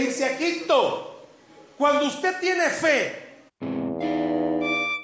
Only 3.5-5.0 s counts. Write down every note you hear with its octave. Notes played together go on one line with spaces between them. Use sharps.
E2 G#2 C3 C4
D#4 B4 D5 F5
D6